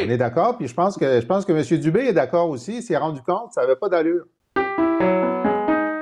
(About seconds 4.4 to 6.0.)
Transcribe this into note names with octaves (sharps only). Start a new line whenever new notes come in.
G4
E4
F#3
B3
G#3
D#4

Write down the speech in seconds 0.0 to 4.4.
On est d'accord, puis je pense que je pense que M. Dubé est d'accord aussi. Il s'est rendu compte, ça n'avait pas d'allure.